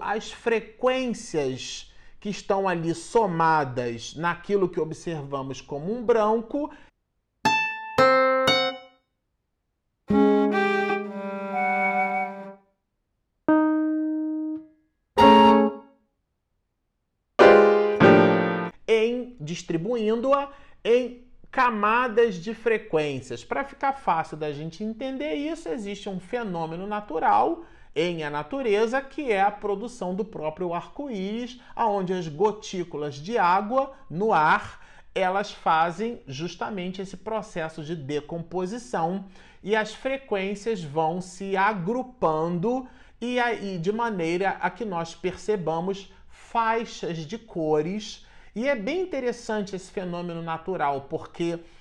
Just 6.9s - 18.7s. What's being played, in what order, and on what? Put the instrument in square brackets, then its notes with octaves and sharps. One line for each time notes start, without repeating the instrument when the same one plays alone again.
[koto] A5
C4
F#5
[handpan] G#3 [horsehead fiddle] C#4
[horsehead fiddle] G4
G3
[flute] F#5
[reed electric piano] D#4
[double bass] A3 C#4 [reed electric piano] G#4 [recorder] A#5
[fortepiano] G#3 F4 G4 B4 C5 D5
A2 F3 A#3 D4 G4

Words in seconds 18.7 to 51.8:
em distribuindo-a em camadas de frequências. Para ficar fácil da gente entender isso, existe um fenômeno natural em a natureza, que é a produção do próprio arco-íris, onde as gotículas de água no ar elas fazem justamente esse processo de decomposição e as frequências vão se agrupando e aí de maneira a que nós percebamos faixas de cores. E é bem interessante esse fenômeno natural, porque